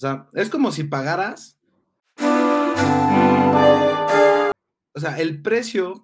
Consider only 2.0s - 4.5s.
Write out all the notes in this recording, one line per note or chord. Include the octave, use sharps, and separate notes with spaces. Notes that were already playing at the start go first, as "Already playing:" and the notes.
B3 D4 E4 F4
G2 D3 C4 A5
G3 B3 F4
D#3 D4 G#4 D5
D3 G#4 D5 F5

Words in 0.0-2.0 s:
sea, es como si pagaras,